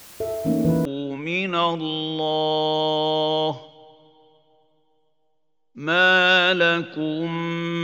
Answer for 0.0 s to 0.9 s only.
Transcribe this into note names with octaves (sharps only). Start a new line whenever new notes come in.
A4 E5
E3 A3 A#3 C#4 D#4
E3 B4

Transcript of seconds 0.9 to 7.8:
من الله ما لكم